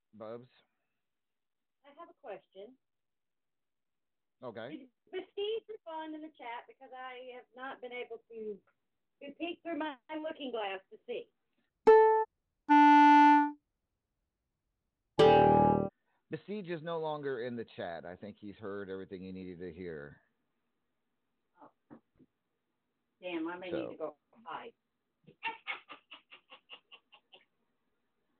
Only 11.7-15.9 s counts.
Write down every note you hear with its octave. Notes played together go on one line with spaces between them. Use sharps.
A4
D4
D#1 G3 A4 G#5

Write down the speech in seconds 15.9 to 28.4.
Besiege is no longer in the chat. I think he's heard everything he needed to hear. Oh. Damn, I may So- need to go hide.